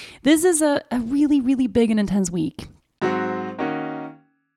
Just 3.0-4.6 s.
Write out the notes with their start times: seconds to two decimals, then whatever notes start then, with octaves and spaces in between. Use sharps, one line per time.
3.02 G#2 F#3 C4 F#4
3.58 D#3 A#3 C#4 F#4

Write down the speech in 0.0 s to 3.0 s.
This is a, a really, really big and intense week.